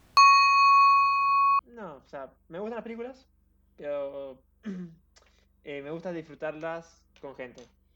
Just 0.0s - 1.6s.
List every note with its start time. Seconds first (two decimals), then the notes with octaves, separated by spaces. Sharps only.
0.17 C#6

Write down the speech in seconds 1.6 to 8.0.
No, o sea, me gustan las películas, pero eh, me gusta disfrutarlas con gente,